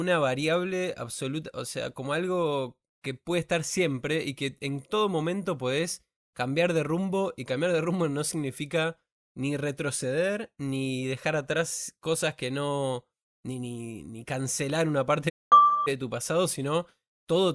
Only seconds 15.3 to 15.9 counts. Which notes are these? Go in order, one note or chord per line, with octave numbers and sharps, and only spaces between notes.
D6